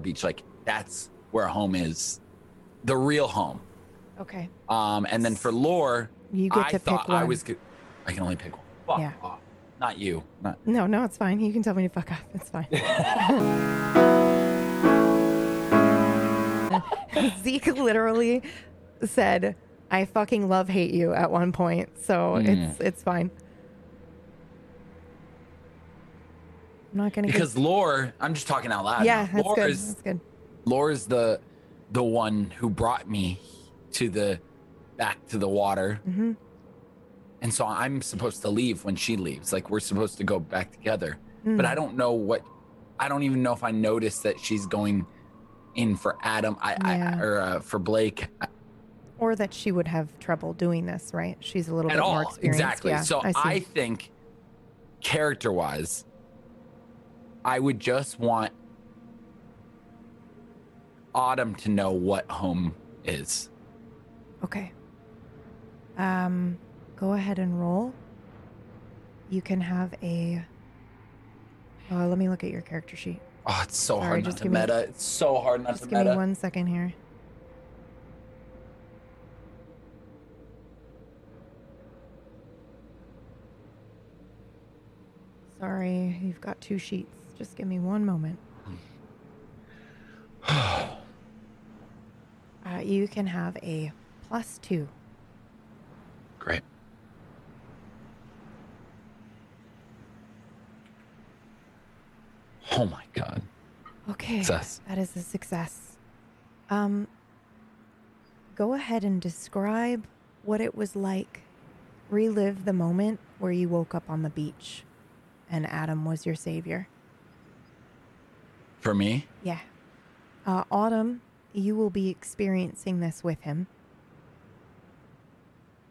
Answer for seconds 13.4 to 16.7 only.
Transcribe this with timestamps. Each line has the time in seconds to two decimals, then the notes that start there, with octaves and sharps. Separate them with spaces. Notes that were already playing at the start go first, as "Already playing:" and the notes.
Already playing: C#3 E3 G#3
13.95 F#3 B3 E4
14.83 E3 A3 C#4 E4
15.72 A2 G#3 C#4 E4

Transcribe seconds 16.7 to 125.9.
Zeke literally said, "I fucking love hate you" at one point, so Mm. it's it's fine. I'm not gonna Because Lore, I'm just talking out loud. Get, yeah, now. that's Lore good. is That's good. Laura's the the one who brought me to the back to the water. hmm And so I'm supposed to leave when she leaves. Like we're supposed to go back together. Mm. But I don't know what I don't even know if I noticed that she's going in for Adam I, Yeah. I or uh, for Blake Or that she would have trouble doing this, right? She's a little at bit more all. experienced. Exactly. Yeah, so I. I think character wise, I would just want Autumn to know what home is. Okay. Um, go ahead and roll. You can have a. Oh, let me look at your character sheet. Oh, it's so Sorry, hard not just to give me- meta. It's so hard not to meta. Just give me one second here. Sorry, you've got two sheets. Just give me one moment. Uh, you can have a plus two. Great. Oh my god. Okay. Success. That is a success. Um, go ahead and describe what it was like. Relive the moment where you woke up on the beach and Adam was your savior. For me, Yeah. Uh, Autumn, you will be experiencing this with him.